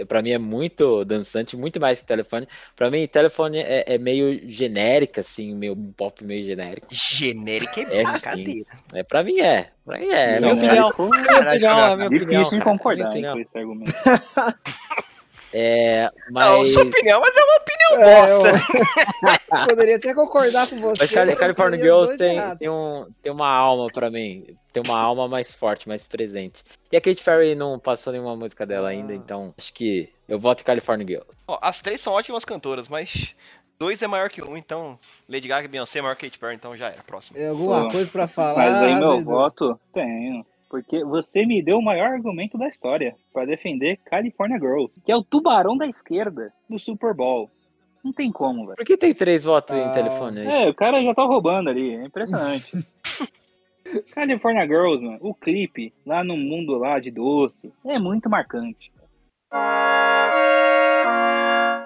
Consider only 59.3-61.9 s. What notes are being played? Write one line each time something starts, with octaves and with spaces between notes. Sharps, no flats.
G#3 C#4 A#4 C#5 F5
D#4 C#5 F5
A#3 C#4 F4 C#5 F5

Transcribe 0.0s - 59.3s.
Pra mim é muito dançante, muito mais que telefone. Pra mim, telefone é, é meio genérica, assim, meio um pop meio genérico. Genérica É, é brincadeira. É, pra mim é. Pra mim é. É minha Genérico, opinião. Minha opinião, é minha opinião. Difícil cara, concordar minha hein, opinião. com esse argumento. É, Não, mas. sua opinião, mas é uma opinião É, bosta. eu poderia até concordar com você. Mas Cali- California Girls tem, tem, um, tem uma alma pra mim. Tem uma alma mais forte, mais presente. E a Katy Perry não passou nenhuma música dela ainda, Ah. então acho que eu voto em California Girls. Ó, as três são ótimas cantoras, mas dois é maior que um, então Lady Gaga e Beyoncé é maior que Katy Perry, então já era. Próximo. Tem alguma Pô, coisa pra falar? Mas aí meu voto tenho. Porque você me deu o maior argumento da história pra defender California Girls, que é o tubarão da esquerda no Super Bowl. Não tem como, velho. Por que tem três votos em Ah. telefone aí? É, o cara já tá roubando ali, é impressionante. California Girls, mano, o clipe lá no mundo lá de doce é muito marcante.